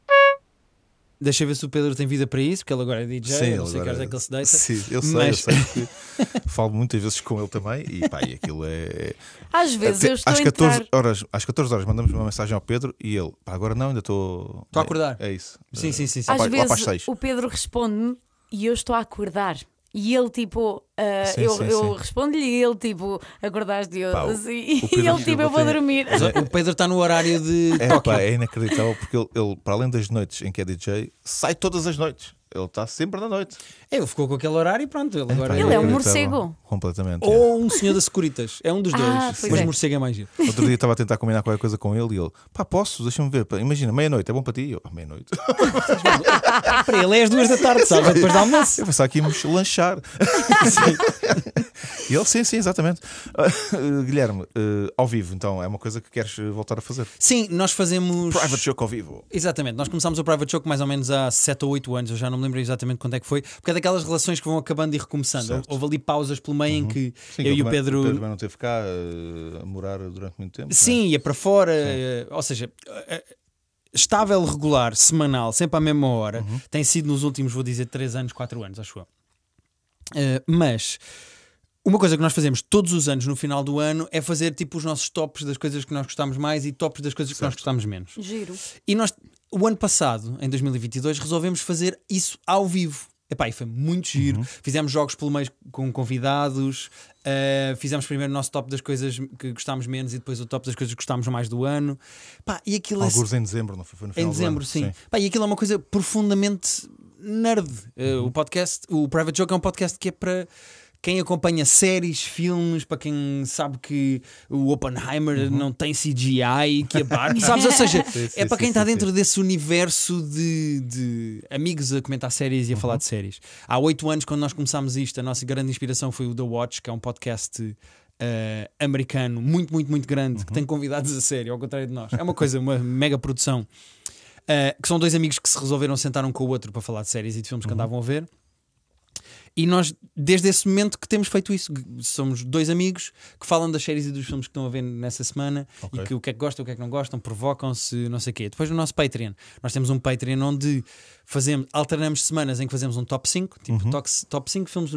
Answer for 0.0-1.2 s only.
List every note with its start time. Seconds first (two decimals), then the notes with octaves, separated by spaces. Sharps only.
0.08 C#5